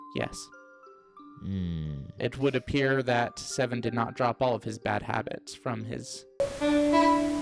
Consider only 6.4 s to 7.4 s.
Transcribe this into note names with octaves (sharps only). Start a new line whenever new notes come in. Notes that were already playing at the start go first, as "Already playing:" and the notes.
Already playing: C#5
D4
E4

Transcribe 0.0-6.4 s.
Yes. Hmm. It would appear that Seven did not drop all of his bad habits from his